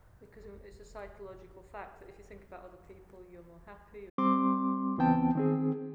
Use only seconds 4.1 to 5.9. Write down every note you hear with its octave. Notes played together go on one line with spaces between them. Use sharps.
G3 C4 C6 D6
C#2 E3 B3 C4 G5 A5
D#3 C4 G#4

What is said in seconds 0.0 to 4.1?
Because it's a psychological fact that if you think about other people, you're more happy,